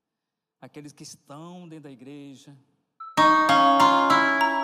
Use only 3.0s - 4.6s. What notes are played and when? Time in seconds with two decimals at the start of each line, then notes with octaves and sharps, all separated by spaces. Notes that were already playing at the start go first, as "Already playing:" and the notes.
Already playing: E6
3.17 D#4 C#6
3.49 C#4 F5
3.80 F4 A#5
4.10 E4 E6
4.41 A#5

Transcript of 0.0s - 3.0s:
aqueles que estão dentro da igreja,